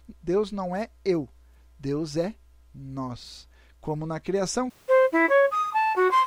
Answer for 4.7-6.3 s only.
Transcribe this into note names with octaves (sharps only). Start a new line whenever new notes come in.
C5
E4
C#5
D#6
A5
F#4
C6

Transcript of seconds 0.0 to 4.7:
Deus não é eu, Deus é nós. Como na criação,